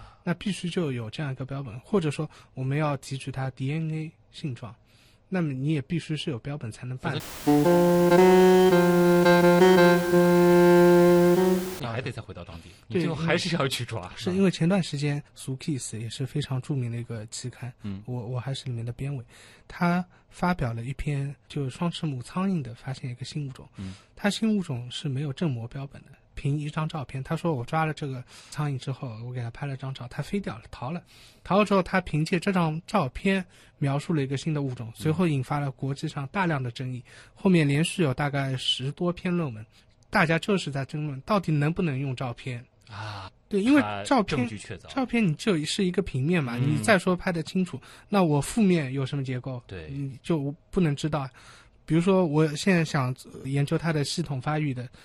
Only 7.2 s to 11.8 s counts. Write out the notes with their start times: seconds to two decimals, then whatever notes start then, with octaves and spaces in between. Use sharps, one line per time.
7.47 D3
7.64 F3
8.11 F3
8.18 F#3
8.71 F3
9.25 F3
9.42 F3
9.60 F#3
9.77 F3
10.12 F3
11.36 F#3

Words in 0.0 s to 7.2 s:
那必须就有这样一个标本，或者说我们要提取它 DNA 性状，那么你也必须是有标本才能办到。